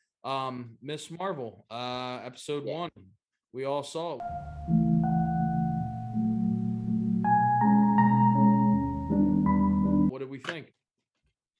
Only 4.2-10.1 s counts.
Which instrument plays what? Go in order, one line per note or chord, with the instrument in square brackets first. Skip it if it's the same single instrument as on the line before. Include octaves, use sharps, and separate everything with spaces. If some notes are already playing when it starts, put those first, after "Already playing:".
Already playing: [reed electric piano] F5
D2
C#3 E3 A3
D2 F#5
C#3 E3 A3
A#2
F#3 A3
A#2
F#3 A3
B2 G#5
G#3 C#4 A#5
B2 A#5
G#3 C#4
D#2
D#3 G3 B3 D4
D#2 B5
D#3 G3 B3 D4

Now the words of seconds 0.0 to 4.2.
Um, Miss Marvel, uh, episode Yeah. one. We all saw it.